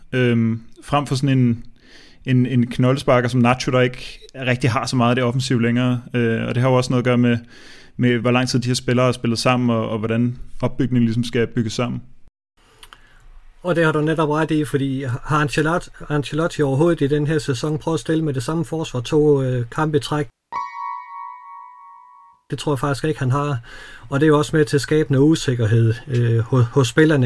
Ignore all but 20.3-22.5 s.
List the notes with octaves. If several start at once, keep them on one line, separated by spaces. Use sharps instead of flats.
A#5 B5 C#6